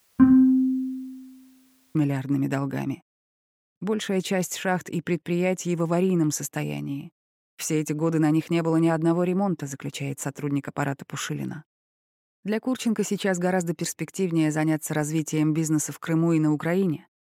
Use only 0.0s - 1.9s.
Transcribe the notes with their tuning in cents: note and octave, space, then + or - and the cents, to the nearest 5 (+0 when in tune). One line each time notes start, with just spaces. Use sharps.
C4 -10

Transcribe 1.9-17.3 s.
миллиардными долгами. Большая часть шахт и предприятий в аварийном состоянии. Все эти годы на них не было ни одного ремонта, заключает сотрудник аппарата Пушилина. Для Курченко сейчас гораздо перспективнее заняться развитием бизнеса в Крыму и на Украине.